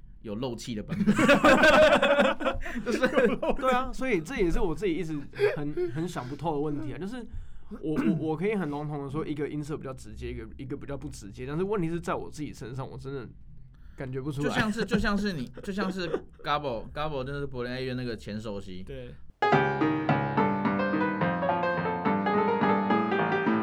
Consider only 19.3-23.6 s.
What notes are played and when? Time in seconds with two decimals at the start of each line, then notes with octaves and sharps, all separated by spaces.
19.42 G#4
19.52 C#2 G4
19.81 D#3
20.09 C#2
20.37 G2 A4
20.65 G2
20.79 C5
20.93 D#3
21.00 B4
21.21 F2 C5
21.42 C#5
21.49 F3
21.63 C5
21.77 F2
21.85 A4
22.05 G2 A4
22.26 G#4
22.34 G#3 A4
22.48 A#4
22.61 G2 G#4
22.69 A4
22.90 A2 G#4
23.11 G4
23.19 A1
23.32 G4
23.46 A2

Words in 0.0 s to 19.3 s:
有漏气的版本。就是对啊，所以这也是我自己一直很很想不透的问题啊，就是我我我可以很笼统的说一个音色比较直接，一个一个比较不直接，但是问题是在我自己身上，我真的感觉不出来。就像是就像是你就像是 Gabo Gabo 就是柏林爱乐那个前首席，对，